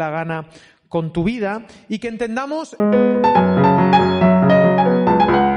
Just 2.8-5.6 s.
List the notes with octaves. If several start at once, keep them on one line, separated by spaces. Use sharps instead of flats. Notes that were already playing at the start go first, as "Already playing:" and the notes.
Already playing: G#3
B3
B3
A5
F#2 G#5
C#3
A5
F#3
G#5
F#2
F#3 E5
C#3
D#5
F#3
G#5
B3
C#2 A5
G#5
C#2
F#5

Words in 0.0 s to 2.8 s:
la gana con tu vida y que entendamos